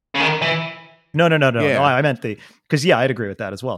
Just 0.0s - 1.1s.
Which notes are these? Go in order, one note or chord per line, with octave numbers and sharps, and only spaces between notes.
C#3
D#3
E3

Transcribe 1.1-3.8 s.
No, no, no, no, Yeah. no. I meant the because yeah, I'd agree with that as well.